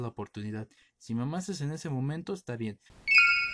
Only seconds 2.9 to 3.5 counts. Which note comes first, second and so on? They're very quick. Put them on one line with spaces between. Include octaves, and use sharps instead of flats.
C#7 E7 D#7 F6